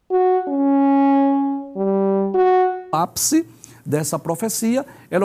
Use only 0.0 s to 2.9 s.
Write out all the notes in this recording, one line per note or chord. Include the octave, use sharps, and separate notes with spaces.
F#4
C#4
G3
F#4